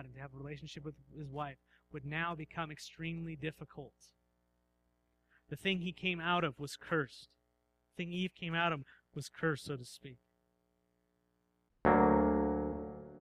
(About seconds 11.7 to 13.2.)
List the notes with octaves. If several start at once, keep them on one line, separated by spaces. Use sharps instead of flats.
D2 F#3 A#3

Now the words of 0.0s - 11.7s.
and to have a relationship with his wife would now become extremely difficult. The thing he came out of was cursed. The thing Eve came out of was cursed, so to speak.